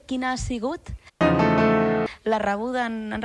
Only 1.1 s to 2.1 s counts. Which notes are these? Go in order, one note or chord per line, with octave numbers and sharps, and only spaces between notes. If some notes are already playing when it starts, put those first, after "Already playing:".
E2 C#3 F3 D#4 D#5
A3 A4
A3 A4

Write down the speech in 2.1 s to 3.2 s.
la rebuda, han, han